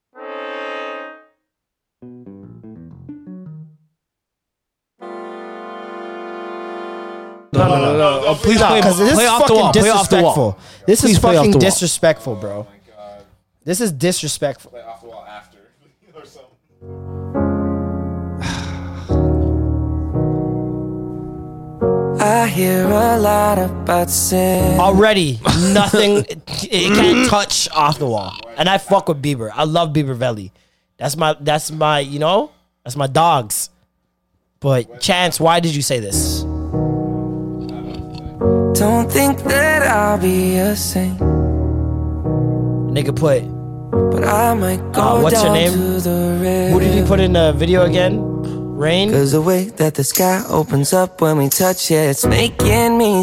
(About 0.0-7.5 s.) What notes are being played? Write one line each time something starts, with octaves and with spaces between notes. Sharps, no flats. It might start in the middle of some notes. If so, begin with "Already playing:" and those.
C4 C#4 D#4 A4
B2
G2
A#1
A2
E2
F1
D4
F#3
D#3
G3 A3 B3 F4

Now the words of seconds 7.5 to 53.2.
don't, no, no, no, no. Please No, play, 'cause this play is off the fucking wall. Play off the wall. This Please is play off fucking the wall. disrespectful, bro. This is disrespectful. Play off the wall I hear a lot about sin. Already, nothing. it, it can't touch off the wall. And I fuck with Bieber. I love Bieber Valley. That's my. That's my. You know. That's my dogs. But Chance, why did you say this? Don't think that I'll be a saint, Nigga put. but I might go Uh, what's your name? to the river. Who did he put in the video again? Rain. Cause the way that the sky opens up when we touch it, it's making me